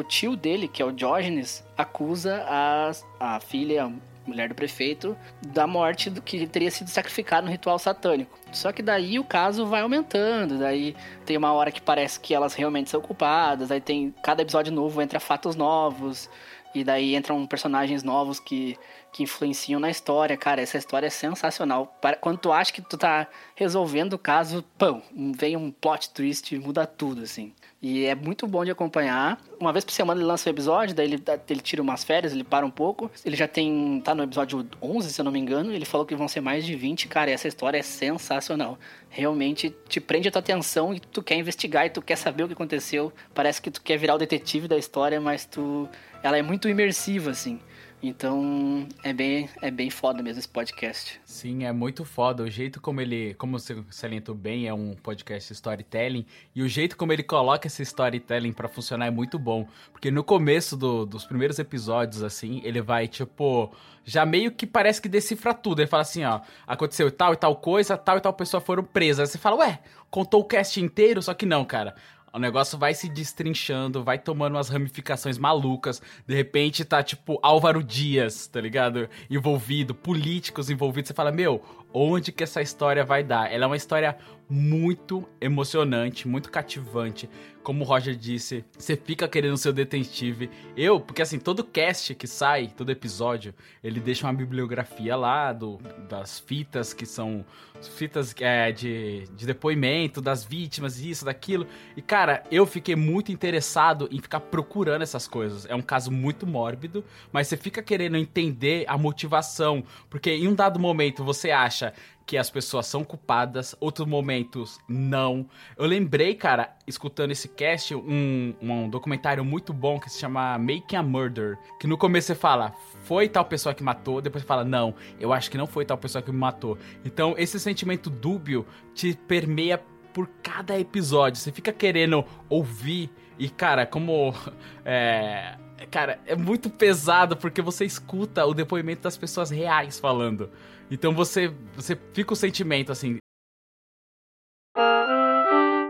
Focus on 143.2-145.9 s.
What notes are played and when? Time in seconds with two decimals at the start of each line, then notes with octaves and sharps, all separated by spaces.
144.76 A#3 G#4 F6
145.07 C4 E5
145.47 D4 G4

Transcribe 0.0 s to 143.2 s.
O tio dele, que é o Diógenes, acusa a, a filha, a mulher do prefeito, da morte do que teria sido sacrificado no ritual satânico. Só que daí o caso vai aumentando, daí tem uma hora que parece que elas realmente são culpadas, aí tem cada episódio novo entra fatos novos, e daí entram personagens novos que, que influenciam na história. Cara, essa história é sensacional. Para- Quando tu acha que tu tá resolvendo o caso, pão, vem um plot twist e muda tudo, assim. E é muito bom de acompanhar. Uma vez por semana ele lança um episódio, daí ele, ele tira umas férias, ele para um pouco. Ele já tem. tá no episódio 11, se eu não me engano. Ele falou que vão ser mais de 20. Cara, essa história é sensacional. Realmente te prende a tua atenção e tu quer investigar e tu quer saber o que aconteceu. Parece que tu quer virar o detetive da história, mas tu. Ela é muito imersiva, assim. Então é bem, é bem foda mesmo esse podcast. Sim, é muito foda. O jeito como ele, como você salientou bem, é um podcast storytelling. E o jeito como ele coloca esse storytelling pra funcionar é muito bom. Porque no começo do- dos primeiros episódios, assim, ele vai, tipo, já meio que parece que decifra tudo. Ele fala assim, ó, aconteceu tal e tal coisa, tal e tal pessoa foram presas. Aí você fala, ué, contou o cast inteiro? Só que não, cara. O negócio vai se destrinchando, vai tomando umas ramificações malucas. De repente tá tipo Álvaro Dias, tá ligado? Envolvido, políticos envolvidos. Você fala, meu, onde que essa história vai dar? Ela é uma história muito emocionante, muito cativante. Como o Roger disse, você fica querendo ser o detetive. Eu, porque assim, todo cast que sai, todo episódio, ele deixa uma bibliografia lá do, das fitas que são fitas é, de, de depoimento das vítimas, isso, daquilo. E cara, eu fiquei muito interessado em ficar procurando essas coisas. É um caso muito mórbido, mas você fica querendo entender a motivação. Porque em um dado momento você acha que as pessoas são culpadas, outros momentos não. Eu lembrei, cara, escutando esse cast, um, um documentário muito bom que se chama Making a Murder, que no começo você fala, foi tal pessoa que matou, depois você fala, não, eu acho que não foi tal pessoa que me matou. Então, esse sentimento dúbio te permeia por cada episódio. Você fica querendo ouvir e, cara, como é, Cara, é muito pesado porque você escuta o depoimento das pessoas reais falando. Então você, você fica o sentimento, assim.